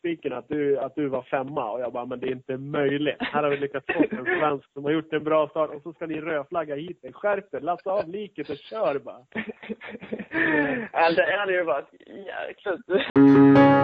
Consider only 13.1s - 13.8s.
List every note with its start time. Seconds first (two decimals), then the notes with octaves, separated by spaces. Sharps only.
13.16 C#3
13.35 C#3
13.55 C#4